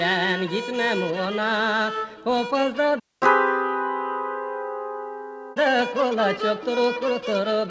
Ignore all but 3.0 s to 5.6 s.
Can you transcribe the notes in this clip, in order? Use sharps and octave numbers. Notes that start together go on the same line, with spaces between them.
C4 G4 G#4 B4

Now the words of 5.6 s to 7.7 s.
da kola çoktur kurtur